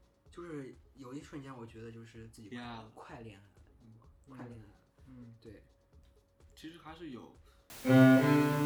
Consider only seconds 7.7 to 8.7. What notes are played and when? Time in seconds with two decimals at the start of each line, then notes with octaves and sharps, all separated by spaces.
7.86 C3
8.20 D3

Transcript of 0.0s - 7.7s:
就是有一瞬间，我觉得就是自己快恋爱了，快恋爱了。嗯对，其实还是有